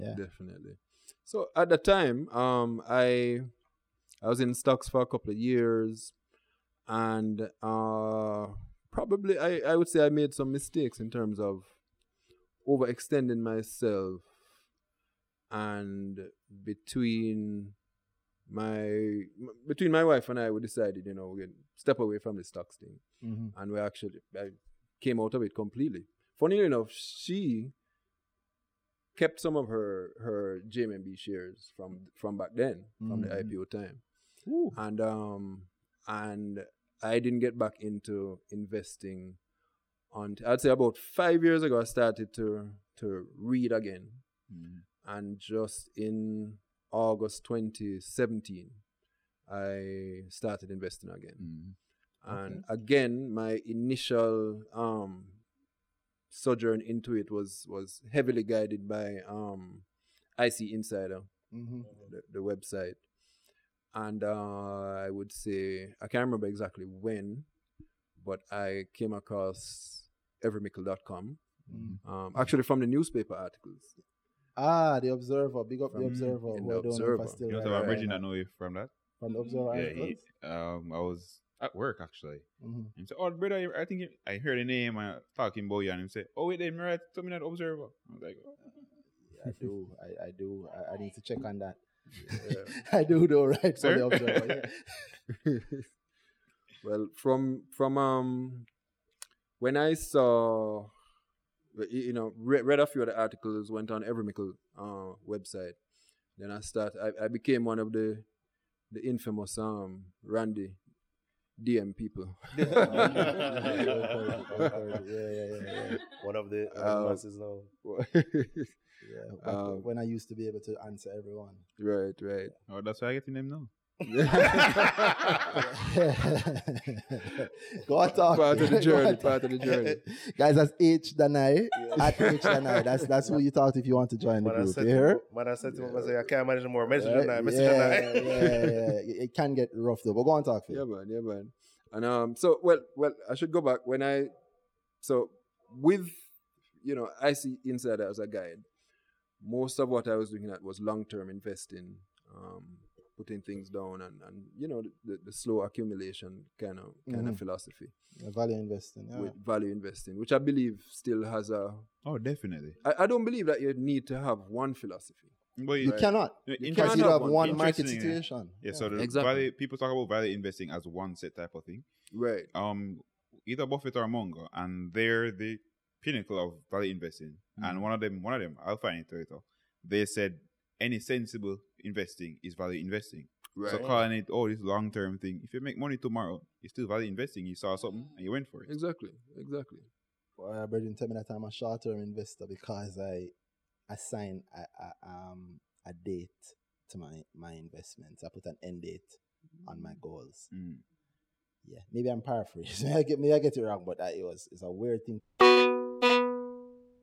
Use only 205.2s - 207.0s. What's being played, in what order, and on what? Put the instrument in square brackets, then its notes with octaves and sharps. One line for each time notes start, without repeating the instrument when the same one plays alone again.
[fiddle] B3 [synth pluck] F#4
[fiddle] B3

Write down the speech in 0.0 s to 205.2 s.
yeah. Definitely. So at the time, um, I I was in stocks for a couple of years, and uh, probably I, I would say I made some mistakes in terms of overextending myself, and between my between my wife and I, we decided, you know, we step away from the stocks thing, Mhm. and we actually I came out of it completely. Funny enough, she kept some of her her JMB shares from from back then, from the Mhm. IPO time, Ooh. and um and I didn't get back into investing. On I'd say about five years ago, I started to to read again, Mhm. and just in August 2017, I started investing again. Mhm. And again, my initial um, sojourn into it was was heavily guided by um, IC Insider, Mhm. the, the website. And uh, I would say I can't remember exactly when, but I came across everymickle.com. Mhm. Um, actually, from the newspaper articles. Ah, the Observer. Big up from, the Observer. in who the I don't know if I Observer. still You know, write so I'm right Bridget now. that know you from that. From the Observer. Yeah, he, articles? um, I was at work actually. Mhm. And so, oh, brother, I- I think you- I heard the name and talking about you, and him say, oh, wait, then right, tell me that observer. I was like, oh. I do. I, I do. I, I need to check on that. I do though, right? For Sir? the Observer. Yeah. Well, from from um when I saw you know read, read a few of the articles, went on Every Mickle uh, website. Then I start. I, I became one of the the infamous um Randy DM people. yeah, yeah, yeah, yeah. One of the, one of the Uh, masses now. yeah. When- Um, when I used to be able to answer everyone. right, right. oh, that's why I get in them now. Go on, talk. Part of the journey. on, Part of the journey. Guys, that's H Danai. At H Danai. That's that's who you talk to if you want to join the Man, I group. said You hear? him, I said to him, I say, I can't manage no more. Message Right? him now. Message yeah, him yeah, yeah. It it can get rough though. But go on, talk. Phil. Yeah, man. Yeah, man. And um, so well, well, I should go back when I, so with, you know, IC Insider as a guide. Most of what I was looking at was long-term investing, um, putting things down, and and you know the, the, the slow accumulation kind of kind of Mhm. philosophy Yeah, Value investing. Yeah. with value investing, which I believe still has a. Oh, definitely. I, I don't believe that you need to have one philosophy But you cannot. You Because cannot you have have one. one market Interesting, yeah. situation. Yeah, so the Exactly. value, people talk about value investing as one set type of thing. Right. Um, either Buffett or Munger, and they're the pinnacle of value investing. And one of them, one of them, I'll find it later. They said any sensible investing is value investing. Right. So calling it, oh, this long term thing. If you make money tomorrow, it's still value investing. You saw something and you went for it. Exactly. Exactly. Uh, Brethren tell me that I'm a short term investor because I assign a, a, um, a date to my, my investments. I put an end date on my goals. Mm. Yeah, maybe I'm paraphrasing. I get, maybe I get it wrong, but uh, it was it's a weird thing